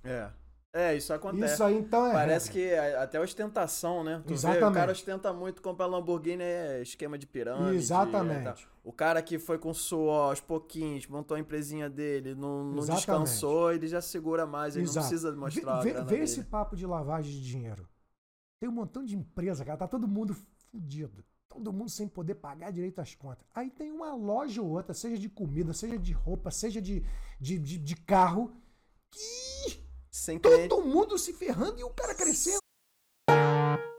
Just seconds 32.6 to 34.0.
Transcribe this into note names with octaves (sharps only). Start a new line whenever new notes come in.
D3 A#4 G#5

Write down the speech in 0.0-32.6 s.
É. É, isso acontece. Isso aí então é. Parece que é até ostentação, né? Tu vê, o Exatamente. cara ostenta muito, compra Lamborghini, é esquema de pirâmide. Exatamente. é, tá. O cara que foi com suor aos pouquinhos, montou a empresinha dele, não, não Exatamente. descansou, ele já segura mais, ele Exato. não precisa mostrar Vê, vê esse papo de lavagem de dinheiro. Tem um montão de empresa, cara. Tá todo mundo fudido. Todo mundo sem poder pagar direito as contas. Aí tem uma loja ou outra, seja de comida, seja de roupa, seja de, de, de, de carro, que Sem cliente, todo mundo se ferrando e o cara crescendo.